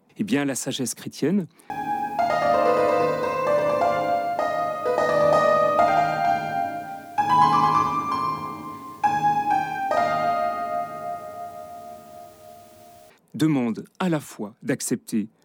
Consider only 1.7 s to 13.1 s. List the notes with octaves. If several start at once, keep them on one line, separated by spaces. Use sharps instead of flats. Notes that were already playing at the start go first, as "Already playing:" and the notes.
Already playing: G5 G#5
F5
D#5
D5
C5
B4
B4
C5
B4
C5
D5
C5
D5
F5
D#5
B4
D#5
D5
D5
D#5
F5
G5
F5
G5
G#5
B5
C6
D6
C6
D6
C6
G#5
G5
D#5
F5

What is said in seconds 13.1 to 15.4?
demande à la fois d'accepter